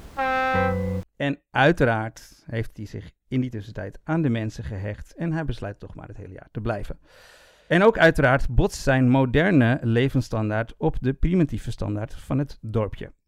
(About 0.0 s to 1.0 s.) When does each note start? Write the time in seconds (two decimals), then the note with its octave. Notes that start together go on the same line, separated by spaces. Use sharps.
0.18 C4
0.54 F#2 B4 C5